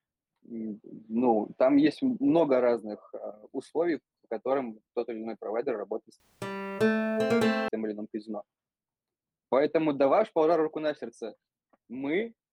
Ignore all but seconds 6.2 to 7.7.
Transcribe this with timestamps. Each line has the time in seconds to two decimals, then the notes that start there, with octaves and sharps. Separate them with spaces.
6.42 G3
6.81 A3
7.20 C4
7.30 A#3
7.41 A3 C4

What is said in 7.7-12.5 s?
тем или иным казино. Поэтому давай положа руку на сердце. Мы